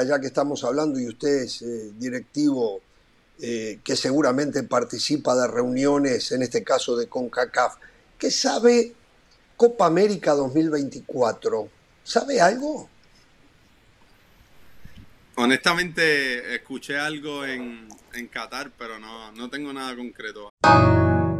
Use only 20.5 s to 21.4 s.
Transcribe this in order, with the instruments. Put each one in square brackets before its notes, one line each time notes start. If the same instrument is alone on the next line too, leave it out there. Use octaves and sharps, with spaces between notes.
[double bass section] F#1 [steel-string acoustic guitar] A#2 E3 F#3 [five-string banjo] D#4 [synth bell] G#5 C#6 F#6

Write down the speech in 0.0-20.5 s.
ya que estamos hablando y usted es eh, directivo eh, que seguramente participa de reuniones, en este caso de CONCACAF, ¿qué sabe Copa América 2024? ¿Sabe algo? Honestamente, escuché algo en, en Qatar, pero no, no tengo nada concreto.